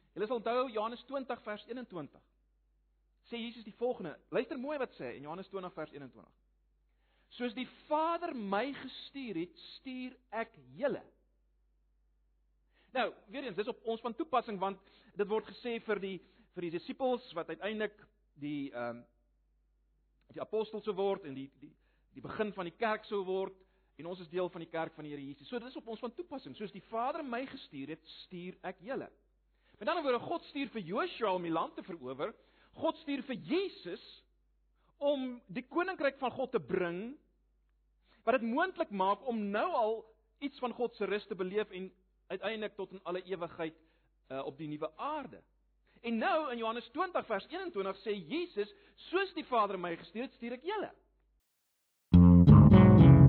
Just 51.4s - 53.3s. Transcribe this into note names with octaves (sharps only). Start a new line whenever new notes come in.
F2
D1 G1 D2 G#2
B1 G#2 E3 F#3
F1 C2 C#3 E3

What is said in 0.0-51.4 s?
Julle sal onthou Johannes 20 vers 21. Sê Jesus die volgende. Luister mooi wat sê in Johannes 20 vers 21. Soos die Vader my gestuur het, stuur ek julle. Nou, weer eens, dis op ons van toepassing want dit word gesê vir die vir die disippels wat uiteindelik die ehm um, die apostel sou word en die die die begin van die kerk sou word en ons is deel van die kerk van die Here Jesus. So dis op ons van toepassing. Soos die Vader my gestuur het, stuur ek julle. Met ander woorde, God stuur vir Joshua om die land te verower. God stuur vir Jesus om die koninkryk van God te bring wat dit moontlik maak om nou al iets van God se rus te beleef en uiteindelik tot in alle ewigheid uh, op die nuwe aarde. En nou in Johannes 20 vers 21 sê Jesus, soos die Vader my gestuur het, stuur ek julle.